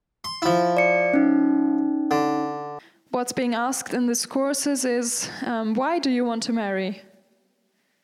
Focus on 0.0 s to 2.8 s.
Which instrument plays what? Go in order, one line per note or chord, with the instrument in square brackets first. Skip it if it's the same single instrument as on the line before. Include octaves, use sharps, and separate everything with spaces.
[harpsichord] C6
F3 E4
[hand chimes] D5 C#7
C#4 D#4
[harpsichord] D3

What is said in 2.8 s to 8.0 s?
what's being asked in these courses is, um, why do you want to marry?